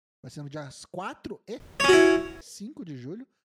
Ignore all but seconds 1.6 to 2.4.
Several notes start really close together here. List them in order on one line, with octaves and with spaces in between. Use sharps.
C#5 C#4 F#4 E4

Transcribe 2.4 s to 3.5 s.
5 de julho.